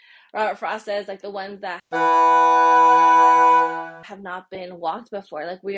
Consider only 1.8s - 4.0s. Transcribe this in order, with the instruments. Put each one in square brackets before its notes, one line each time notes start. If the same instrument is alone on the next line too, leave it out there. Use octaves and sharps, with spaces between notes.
[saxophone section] E3 F#5 [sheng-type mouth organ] B4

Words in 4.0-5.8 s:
have not been walked before. Like we